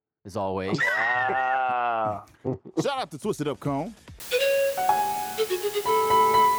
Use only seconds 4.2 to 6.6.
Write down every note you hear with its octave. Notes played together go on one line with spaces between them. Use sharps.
B4
C#5
F#5
G#5
A4
F#4
G#4
G#4
A4 B5
B5
B5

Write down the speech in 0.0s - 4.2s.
as always. Wow. Shout out to Twisted Up Comb.